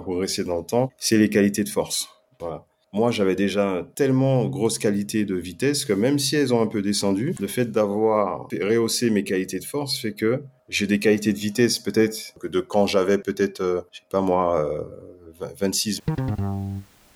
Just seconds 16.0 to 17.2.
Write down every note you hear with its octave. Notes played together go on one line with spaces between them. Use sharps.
D#3
C3
G#2
G2